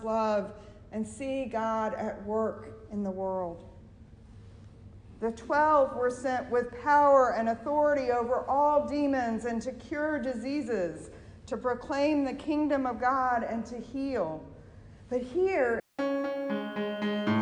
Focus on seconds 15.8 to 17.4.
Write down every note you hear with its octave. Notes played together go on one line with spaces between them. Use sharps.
C#4
C#4
G#3
G#3
G#3
A2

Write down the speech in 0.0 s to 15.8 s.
love and see God at work in the world. The twelve were sent with power and authority over all demons and to cure diseases, to proclaim the kingdom of God, and to heal. But here